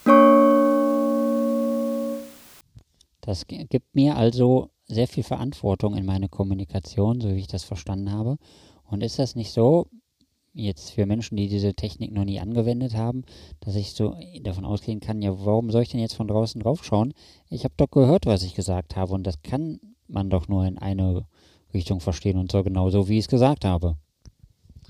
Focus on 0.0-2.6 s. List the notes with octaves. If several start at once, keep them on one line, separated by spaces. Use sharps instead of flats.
A#3 D4 C#5 C#6